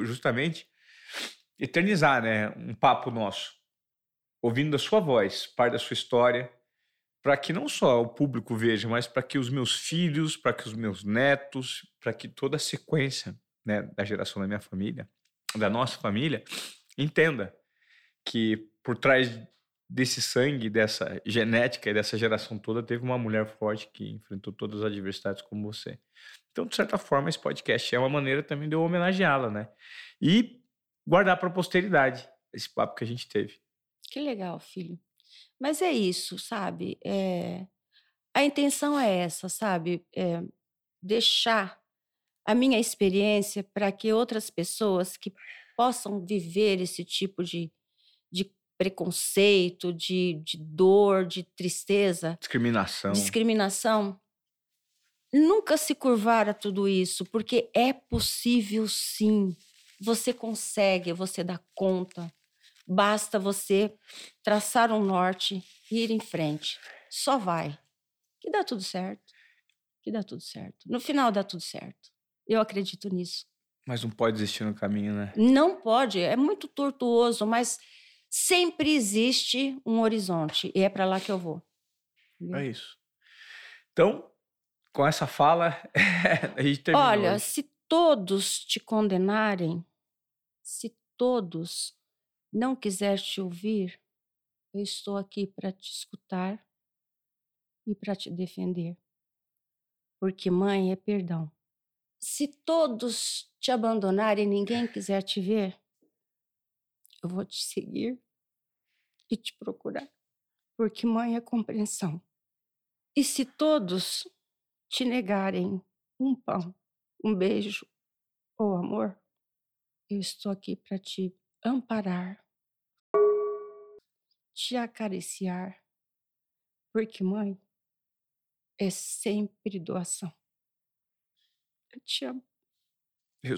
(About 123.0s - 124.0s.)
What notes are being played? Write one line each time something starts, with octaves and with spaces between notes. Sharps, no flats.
G#4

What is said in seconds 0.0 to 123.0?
justamente eternizar, né, um papo nosso, ouvindo a sua voz, parte da sua história, para que não só o público veja, mas para que os meus filhos, para que os meus netos, para que toda a sequência, né, da geração da minha família, da nossa família, entenda que por trás desse sangue, dessa genética e dessa geração toda, teve uma mulher forte que enfrentou todas as adversidades como você. Então, de certa forma, esse podcast é uma maneira também de eu homenageá-la, né? E guardar para a posteridade esse papo que a gente teve. Que legal, filho. Mas é isso, sabe? É... A intenção é essa, sabe? É deixar a minha experiência para que outras pessoas que possam viver esse tipo de, de preconceito, de, de dor, de tristeza, discriminação. discriminação, nunca se curvar a tudo isso, porque é possível sim. Você consegue, você dá conta. Basta você traçar um norte e ir em frente. Só vai. Que dá tudo certo. Que dá tudo certo. No final dá tudo certo. Eu acredito nisso. Mas não pode desistir no caminho, né? Não pode. É muito tortuoso, mas sempre existe um horizonte e é para lá que eu vou. É isso. Então, com essa fala, a gente terminou. Olha, se todos te condenarem, se todos não quiser te ouvir, eu estou aqui para te escutar e para te defender. Porque mãe é perdão. Se todos te abandonarem e ninguém quiser te ver, eu vou te seguir e te procurar, porque mãe é compreensão. E se todos te negarem um pão, um beijo ou amor, eu estou aqui para te amparar,